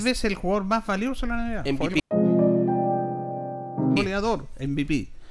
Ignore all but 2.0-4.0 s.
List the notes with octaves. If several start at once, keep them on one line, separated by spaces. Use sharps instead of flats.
C3 F3 G#3 D#5
D5
G5
C3 D#3 G3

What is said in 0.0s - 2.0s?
veces el jugador más valioso de la NBA. Fue el MVP.